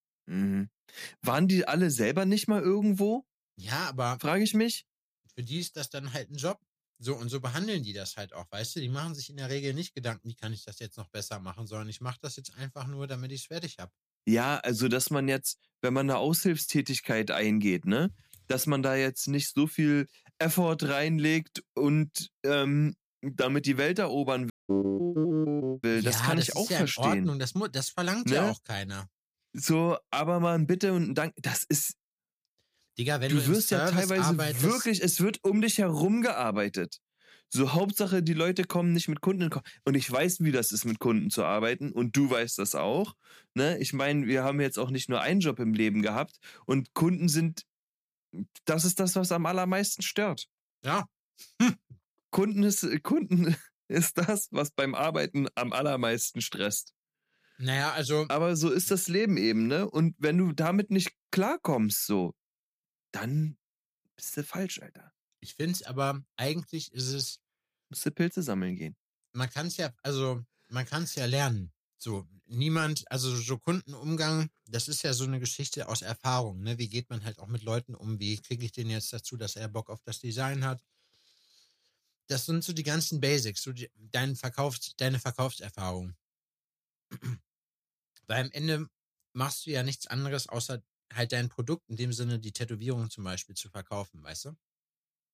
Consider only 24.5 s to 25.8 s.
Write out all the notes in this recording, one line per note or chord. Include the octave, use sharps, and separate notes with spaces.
G2
G2
F3
D#3
F3
D#3
D3
C3